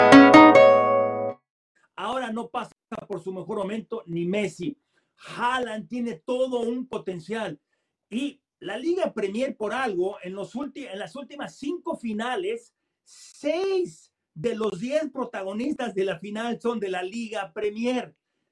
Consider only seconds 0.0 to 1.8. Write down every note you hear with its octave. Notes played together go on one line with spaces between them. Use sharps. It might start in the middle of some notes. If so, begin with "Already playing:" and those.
Already playing: A2 G#3 B3
C#4
D#4
C#5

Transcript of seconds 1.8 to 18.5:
Ahora no pasa por su mejor momento ni Messi. Haaland tiene todo un potencial y la Liga Premier por algo en, los últimos en las últimas cinco finales, seis de los diez protagonistas de la final son de la Liga Premier.